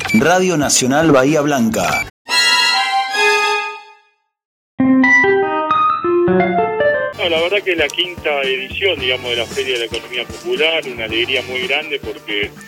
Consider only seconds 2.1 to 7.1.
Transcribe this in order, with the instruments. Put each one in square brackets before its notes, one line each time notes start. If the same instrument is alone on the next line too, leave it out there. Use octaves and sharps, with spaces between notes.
[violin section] A#5 B5 E6 F6 G#6 B6
G5 C6
G#4 A5 D#6 G#6
[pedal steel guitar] C4
B5
G4
D#4
D#6
E6
F4
F#3
F5
A4
D5
C5